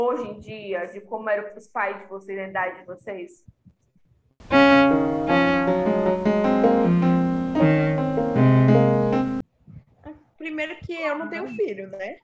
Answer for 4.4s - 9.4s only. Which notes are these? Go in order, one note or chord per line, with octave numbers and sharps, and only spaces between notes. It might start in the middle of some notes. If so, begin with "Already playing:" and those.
C#3 C#4
C#3
D#3
F3 C#4
F#3
G#3
F#3
G#3
C4
A#3
F3
C4
D#4
D#3 C#4
C4
A#3
C3 G#3
G#3
A#3
C4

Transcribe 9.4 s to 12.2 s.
Primeiro que eu não tenho filho, né?